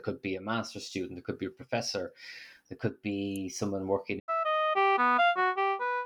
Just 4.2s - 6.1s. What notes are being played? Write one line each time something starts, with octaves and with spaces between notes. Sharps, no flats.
E5
D#5
G4
B3
F5
F#4
G4
B4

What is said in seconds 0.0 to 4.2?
could be a master student, there could be a professor, there could be someone working